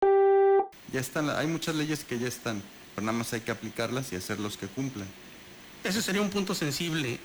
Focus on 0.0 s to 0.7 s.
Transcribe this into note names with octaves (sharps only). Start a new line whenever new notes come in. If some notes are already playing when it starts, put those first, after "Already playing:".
G4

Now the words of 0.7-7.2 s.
Ya están, hay muchas leyes que ya están, pero nada más hay que aplicarlas y hacerlos que cumplan. Ese sería un punto sensible.